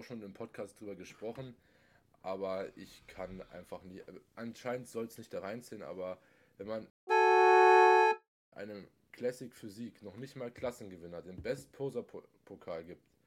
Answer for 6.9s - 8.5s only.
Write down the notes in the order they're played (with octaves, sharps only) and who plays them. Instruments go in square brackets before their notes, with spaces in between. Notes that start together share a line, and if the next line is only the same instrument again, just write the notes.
[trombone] F#4 [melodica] A4 G#5